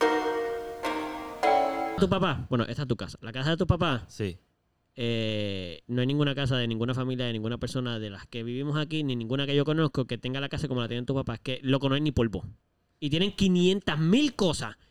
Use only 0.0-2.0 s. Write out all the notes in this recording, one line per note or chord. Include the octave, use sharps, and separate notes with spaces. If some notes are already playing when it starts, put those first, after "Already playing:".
D#4 F#4 A#4 F5 D6 A#6
C3 D#3 A#3
C#4 E4 A4 D5 F#5 G5